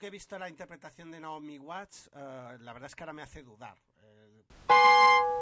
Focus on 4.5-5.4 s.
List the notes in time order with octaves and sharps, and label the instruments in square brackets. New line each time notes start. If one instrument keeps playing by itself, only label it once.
[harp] B4 G#5 D6 [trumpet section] C6